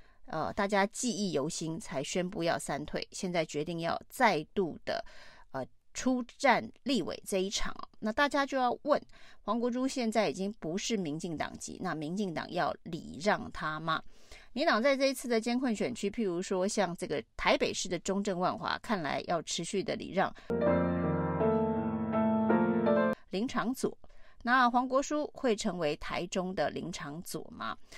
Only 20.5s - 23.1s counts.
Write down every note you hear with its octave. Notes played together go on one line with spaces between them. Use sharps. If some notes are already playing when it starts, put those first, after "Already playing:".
Already playing: F2 G3 A3 A#3 A#4
D5
F2 C4 C5
D#3
A3 A#3 A4
A2
A2 A3 A4
F3 A#3 A#4
A3 D5
C5